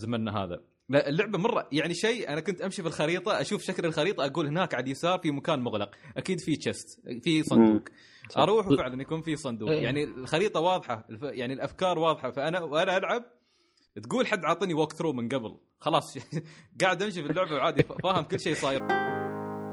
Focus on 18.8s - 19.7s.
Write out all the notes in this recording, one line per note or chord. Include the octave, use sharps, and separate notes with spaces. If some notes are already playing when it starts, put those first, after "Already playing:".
Already playing: G#2 D#3 G#3 C4
G4
G#2 D#3 G#3 C4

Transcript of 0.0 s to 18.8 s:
زمننا هذا. اللعبة مرة يعني شيء أنا كنت أمشي في الخريطة أشوف شكل الخريطة أقول هناك على اليسار في مكان مغلق أكيد في تشست في صندوق. أروح وفعلا يكون في صندوق. إيه. يعني الخريطة واضحة يعني الأفكار واضحة فأنا وأنا ألعب تقول حد عاطني ووك ثرو من قبل. خلاص قاعد أمشي في اللعبة وعادي فاهم كل شيء صاير